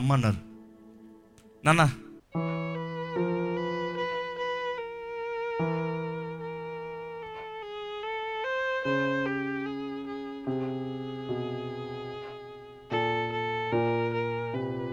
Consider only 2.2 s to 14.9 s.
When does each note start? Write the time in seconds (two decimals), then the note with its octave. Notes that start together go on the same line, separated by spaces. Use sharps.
2.35 E3 C#5
2.75 B4
3.16 F3 A#4
3.57 B4
3.97 B4
4.38 B4
4.78 A#4
5.59 E3
6.40 A#4
7.22 A4
7.63 G#4
8.03 A4
8.44 C5
8.84 C#3 C5
9.26 G4
9.66 G#4
10.07 G#4
10.47 C3 G#4
11.29 B2
12.91 A#2 A4
13.32 A4
13.72 A#2 A#4
14.13 A#4
14.54 C3 B4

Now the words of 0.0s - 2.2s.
అమ్మ అన్నారు నాన్న